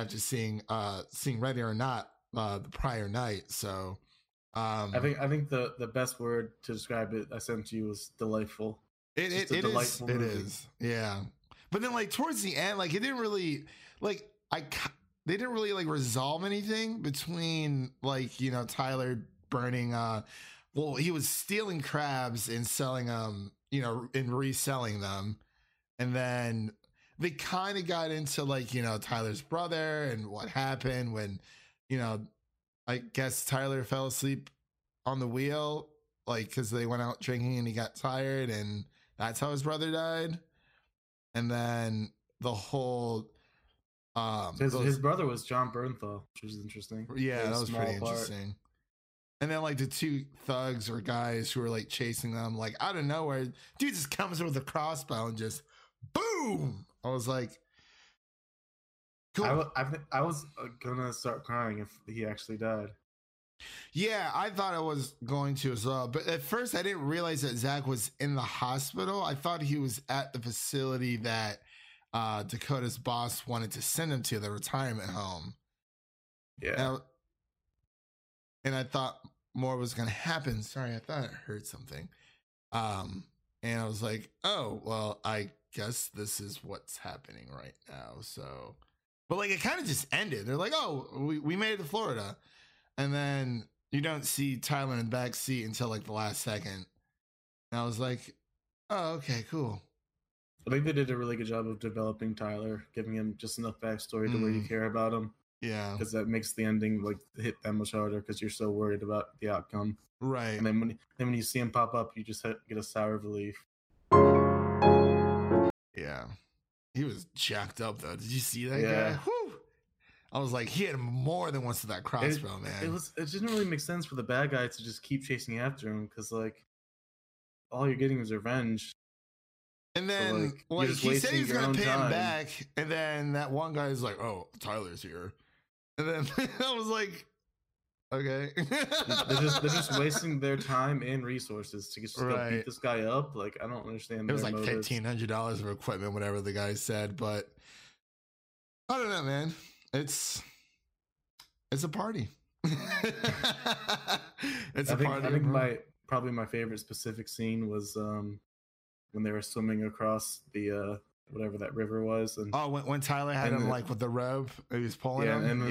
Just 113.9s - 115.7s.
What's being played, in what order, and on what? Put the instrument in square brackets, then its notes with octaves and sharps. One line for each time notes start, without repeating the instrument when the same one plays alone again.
[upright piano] F#2 C#3 F3 G#3 C#4 C6
C#6
F#2 C#3 F3 G#3 C#4 G#5
A2 F3 A3 C#4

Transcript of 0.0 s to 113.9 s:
after seeing uh seeing Ready or Not uh the prior night. So Um, I think I think the the best word to describe it I sent to you was delightful. it it, it is delightful it movie. is yeah. But then like towards the end, like it didn't really like I they didn't really like resolve anything between like you know Tyler burning uh well he was stealing crabs and selling them you know and reselling them and then they kind of got into like you know Tyler's brother and what happened when you know I guess Tyler fell asleep on the wheel like because they went out drinking and he got tired and that's how his brother died and then the whole um His, those- his brother was Jon Bernthal, which was interesting. yeah, that was pretty part. interesting. And then like the two thugs or guys who were like chasing them, like out of nowhere, dude just comes in with a crossbow and just boom. I was like, cool. I, wa- I, I was gonna start crying if he actually died. yeah, I thought I was going to as well, but at first I didn't realize that Zach was in the hospital. I thought he was at the facility that uh, Dakota's boss wanted to send him to, the retirement home. Yeah, And I, and I thought more was going to happen. Sorry, I thought I heard something. Um, and I was like, oh, well, I guess this is what's happening right now. So, but like it kind of just ended. They're like, oh, we, we made it to Florida. And then you don't see Tyler in the back seat until like the last second. And I was like, oh, okay, cool. I think they did a really good job of developing Tyler, giving him just enough backstory to where you Mm. care about him, Yeah. because that makes the ending like hit that much harder because you're so worried about the outcome. Right. And then when then when you see him pop up, you just ha- get a sour relief.